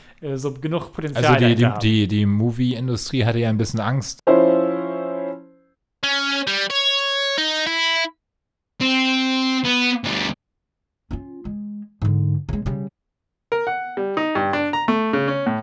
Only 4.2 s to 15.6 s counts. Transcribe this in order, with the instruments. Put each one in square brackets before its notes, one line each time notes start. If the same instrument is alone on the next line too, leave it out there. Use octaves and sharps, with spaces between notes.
[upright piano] F3 C#4 E4 C5
[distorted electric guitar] C#4
G3
C#5
D#4
E4
C4
B3
D2 G3
[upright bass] C#4 F4
G#3
G#2 D3
C#3 G#3
C#3 G3
[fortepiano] A#4
F#5
G3
D#4
G2
D4
A#5
A3
C#3
C#4
A2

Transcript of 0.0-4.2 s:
äh, so genug Potenzial Also die, die, die, die Movie-Industrie hatte ja ein bisschen Angst,